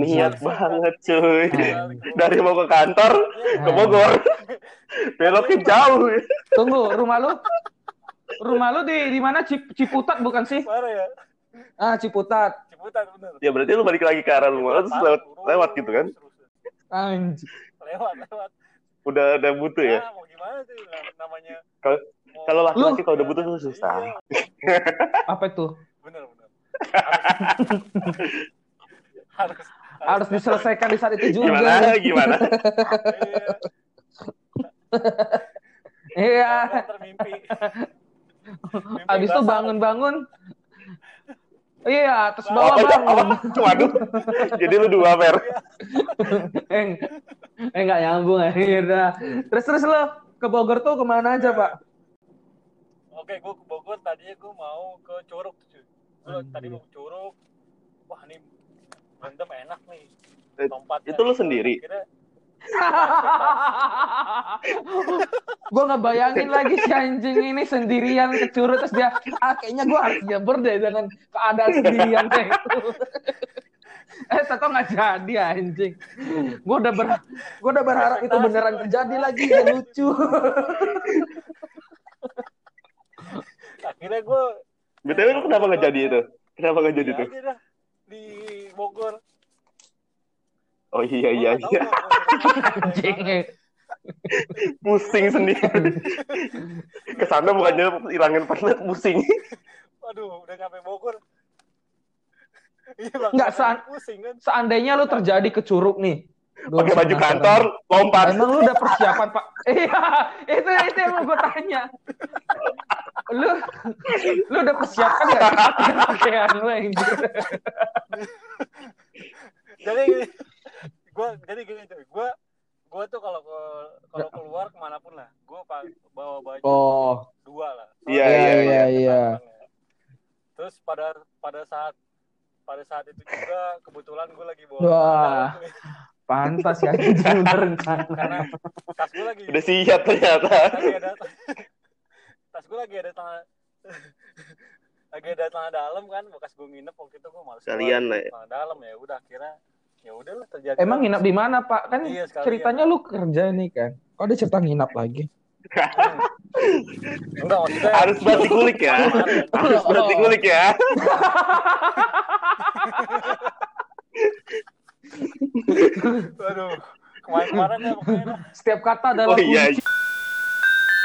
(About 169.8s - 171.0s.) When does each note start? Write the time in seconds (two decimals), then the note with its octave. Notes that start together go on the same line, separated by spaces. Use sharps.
169.86 F#6
170.63 G6
170.89 A6